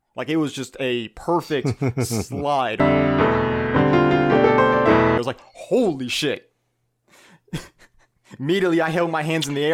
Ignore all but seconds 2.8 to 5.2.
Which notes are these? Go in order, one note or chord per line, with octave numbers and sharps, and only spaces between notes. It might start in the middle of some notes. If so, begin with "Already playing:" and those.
Already playing: F2 D3 G3 D4 E5
E2 B2 A3
D3 G3 C4
F4
F4
B2 A3 D4 G4
A4
C5
D5
E2 B2 A3 E4 E5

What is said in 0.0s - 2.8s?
Like it was just a perfect slide.